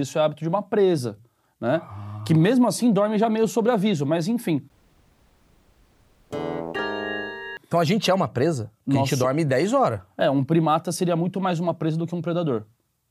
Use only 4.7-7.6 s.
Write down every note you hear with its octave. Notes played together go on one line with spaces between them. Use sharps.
E2 D3
G#2 A3 G4 A#4 G#6 A#6 F7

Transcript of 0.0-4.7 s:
Isso é hábito de uma presa, né? Que mesmo assim dorme já meio sobre aviso, mas enfim.